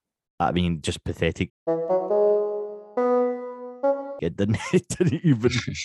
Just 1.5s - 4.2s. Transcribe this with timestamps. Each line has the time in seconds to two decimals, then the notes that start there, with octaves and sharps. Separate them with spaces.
1.67 E3
1.89 F#3
2.10 G#3
2.97 B3
3.83 C#4